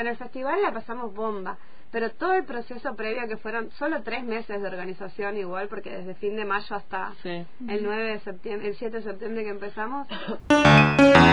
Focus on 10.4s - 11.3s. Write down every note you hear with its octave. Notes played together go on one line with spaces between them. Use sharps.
D4
D2
D#7
C#4
E2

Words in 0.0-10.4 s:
En el festival la pasamos bomba, pero todo el proceso previo que fueron solo tres meses de organización igual, porque desde fin de mayo hasta Sí. el 9 de septiembre, el 7 de septiembre que empezamos,